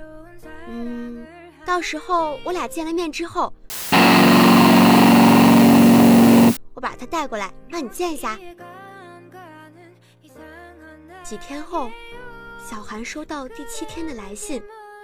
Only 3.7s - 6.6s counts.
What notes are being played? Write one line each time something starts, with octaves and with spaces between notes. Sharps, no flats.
F#2 A#2